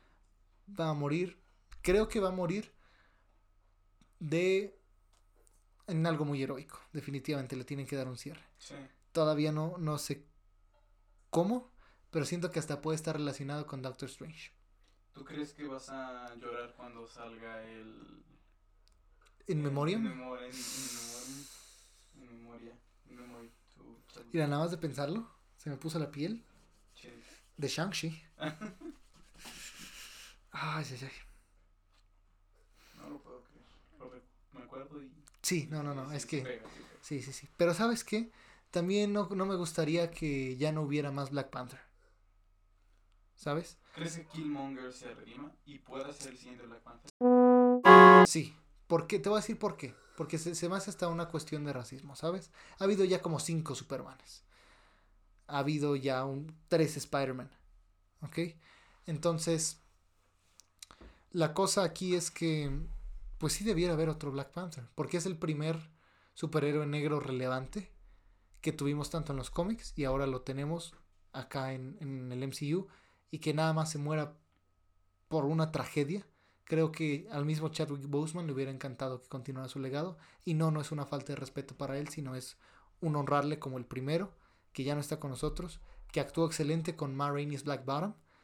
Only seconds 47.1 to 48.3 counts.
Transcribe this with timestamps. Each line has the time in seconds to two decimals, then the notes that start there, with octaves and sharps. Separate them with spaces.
47.22 B3
47.85 F#3 F4 F#4 G#4 C#5 B5 C#6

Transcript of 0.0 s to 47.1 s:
Va a morir. Creo que va a morir de en algo muy heroico. Definitivamente le tienen que dar un cierre. Sí. Todavía no, no sé cómo, pero siento que hasta puede estar relacionado con Doctor Strange. ¿Tú crees que vas a llorar cuando salga el... ¿En el- memoria? En memoria. En memoria. Mira, nada más de pensarlo, se me puso la piel Chill. de Shang-Chi. Ay, ay, ay. No lo puedo creer. Lo re- me acuerdo y... Sí, no, no, no, sí, es sí que... sí pega. Sí, sí, sí. Pero ¿sabes qué? También no, no me gustaría que ya no hubiera más Black Panther. ¿Sabes? ¿Crees que Killmonger se redima y pueda ser el siguiente Black Panther?